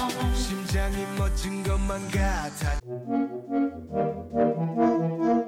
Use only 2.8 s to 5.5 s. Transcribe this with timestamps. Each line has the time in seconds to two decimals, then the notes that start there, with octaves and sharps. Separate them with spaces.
2.83 B2
3.05 A#3 C#4
3.26 B2
3.47 A#3 C#4
3.69 E2
3.90 D#3 G3 A#3
4.11 E2
4.32 D#3 G3 A#3
4.54 E3
4.74 A#3 E4
4.96 E3
5.17 A#3 E4